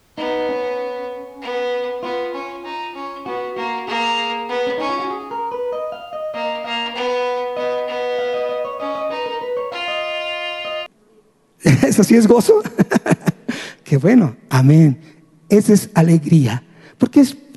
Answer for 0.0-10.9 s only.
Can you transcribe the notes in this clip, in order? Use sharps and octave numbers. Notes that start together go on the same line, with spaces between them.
B3 D#4
C#4
B3
B3 F4
C#4
D#4
C#4
B3 F#4
A#3 F#4
A#3 G#4
B3
C#4
C#4 D#4
F4
F#4
G#4
A#4
B4
D#5
F5
D#5
A#3 D#5
A#3 F5
B3
B3 D#5
B3
F5
D#5
D#5
C#5
C#4 D#5
D#5
D#4 B4
A#4
B4
C#5
F4 F5
D#5
D#5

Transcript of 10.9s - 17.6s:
¿Eso sí es gozo? Qué bueno, amén. Esa es alegría, porque es